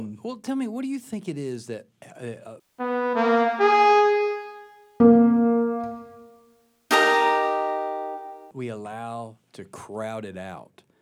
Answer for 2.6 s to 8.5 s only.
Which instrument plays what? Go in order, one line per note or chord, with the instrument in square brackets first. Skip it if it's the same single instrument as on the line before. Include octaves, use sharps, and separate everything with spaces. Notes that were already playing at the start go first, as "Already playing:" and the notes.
[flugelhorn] B3
A#3
G#4
[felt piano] A#3
[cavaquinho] D#4 G4 A#4 A#5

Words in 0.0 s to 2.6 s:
and- well, tell me, what do you think it is that uh,